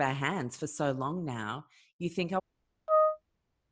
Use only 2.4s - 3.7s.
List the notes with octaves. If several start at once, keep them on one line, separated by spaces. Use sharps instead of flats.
D#5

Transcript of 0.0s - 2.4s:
our hands for so long now? You think, oh,